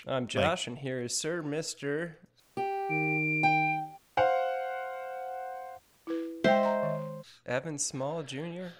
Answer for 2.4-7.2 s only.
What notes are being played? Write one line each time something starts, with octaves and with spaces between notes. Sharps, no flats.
G4
D#3 D7
G5
C5 F5 F#5
E4 B4
G#3 C5 D#5 E5 G5
A#5 C6
D#3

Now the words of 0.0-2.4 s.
I'm Like, Josh, and here is Sir Mister